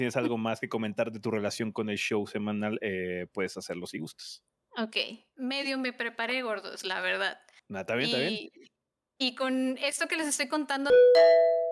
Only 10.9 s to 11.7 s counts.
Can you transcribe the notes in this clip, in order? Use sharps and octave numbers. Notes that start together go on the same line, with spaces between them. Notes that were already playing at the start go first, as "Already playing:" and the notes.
Already playing: B4
E5